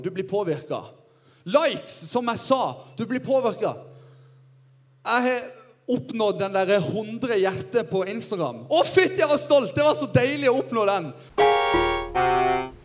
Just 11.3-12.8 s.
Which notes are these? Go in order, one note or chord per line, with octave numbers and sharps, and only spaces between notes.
G4 G#4 A#4 C#5 F5 G#5
D#1 F4
C3 F#4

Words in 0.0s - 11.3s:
Du blir påvirka. Likes, som jeg sa. Du blir påvirka. Jeg har oppnådd den der 100 hjerter på Instagram. Å, fytti, jeg var stolt! Det var så deilig å oppnå den.